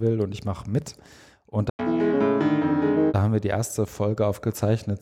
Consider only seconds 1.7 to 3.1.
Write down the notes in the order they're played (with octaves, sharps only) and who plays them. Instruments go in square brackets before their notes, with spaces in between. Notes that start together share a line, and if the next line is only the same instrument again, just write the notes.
[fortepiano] B1
[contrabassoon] E3
[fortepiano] G#3
[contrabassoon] C#3
[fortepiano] A2
[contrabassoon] D3 [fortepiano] D#3
[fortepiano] F2
[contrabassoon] D3
[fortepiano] G#3
[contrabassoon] D#3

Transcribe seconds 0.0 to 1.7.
will, und ich mache mit. Und